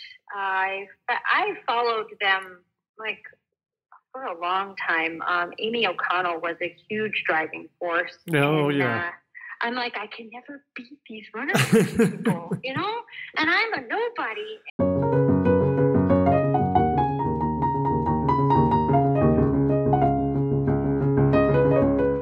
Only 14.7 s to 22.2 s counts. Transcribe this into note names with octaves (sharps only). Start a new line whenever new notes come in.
F#2 C#5
C#3
A#4
C#3 B4
F#2
F#2 B4
C#3
C#3 B4
F#2
F#2 C#5
C#3 F5
D#5
C#3
F#5
F#2
D#2 F#5
C#3
G#5
C#3
A#5
D#2
D#2 A#5
C#3 A#5
C#3
A#5
D#2
D#2 A#5
C#3
B5
C#3
D#2 A#5
D#2 A#5
C#3 F5
C#3
D#5
D#2
C#2
C#3
C#3 D#5
C#2
F#5
C#2 F5
C#3
C#3
C#2
C#2
C#3
C#3
C#2
C#2 D#5
C#3
B4
C#3
D#5
C#5
C#2
B4